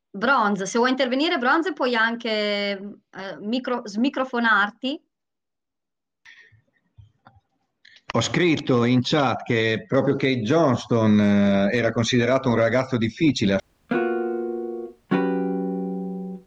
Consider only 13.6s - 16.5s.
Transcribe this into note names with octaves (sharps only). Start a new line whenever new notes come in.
A#3 B3 F4 F#4
F#3 C#4 F#4 G4 B4